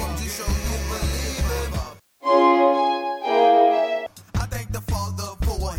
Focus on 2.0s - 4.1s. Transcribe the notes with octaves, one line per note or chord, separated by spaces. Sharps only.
C#4 F4 G#4 C6
G#5
A#3 E4 G#4 G5
E5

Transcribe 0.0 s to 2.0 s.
him to show you believe him.